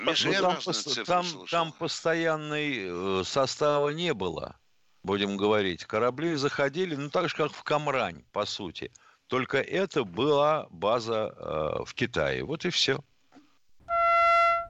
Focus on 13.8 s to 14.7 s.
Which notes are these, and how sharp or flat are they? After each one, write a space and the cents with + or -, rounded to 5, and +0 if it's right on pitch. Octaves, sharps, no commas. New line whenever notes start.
F5 -45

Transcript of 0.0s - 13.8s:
там, там, там постоянной э, состава не было, будем говорить. Корабли заходили, ну так же, как в Камрань, по сути. Только это была база э, в Китае. Вот и все.